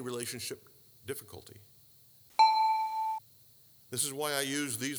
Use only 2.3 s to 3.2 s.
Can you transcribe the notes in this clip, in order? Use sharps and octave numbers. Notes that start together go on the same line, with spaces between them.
A5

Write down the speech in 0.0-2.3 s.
relationship difficulty.